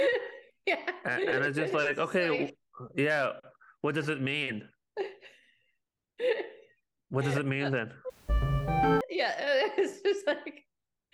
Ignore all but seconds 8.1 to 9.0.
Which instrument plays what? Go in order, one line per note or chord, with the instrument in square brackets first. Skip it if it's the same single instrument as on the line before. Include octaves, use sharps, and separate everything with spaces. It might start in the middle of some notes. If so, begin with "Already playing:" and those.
[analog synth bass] A1 [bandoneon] D5
[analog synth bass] C#3
[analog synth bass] E3 [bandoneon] G5
[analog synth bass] C#4 [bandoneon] A4 G6